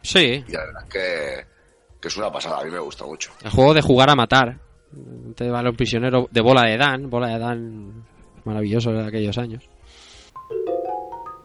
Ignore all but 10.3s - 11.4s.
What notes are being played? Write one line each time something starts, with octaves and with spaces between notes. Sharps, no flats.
C6
F#4 G4 A4 A#4
E4 F4 B4 C5 F5
F#5 G#5
A#5
D#6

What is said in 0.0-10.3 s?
Sí, Y la verdad es que, que es una pasada, a mí me gusta mucho. el juego de jugar a matar. Te vale un prisionero de bola de Dan. Bola de Dan maravilloso de aquellos años.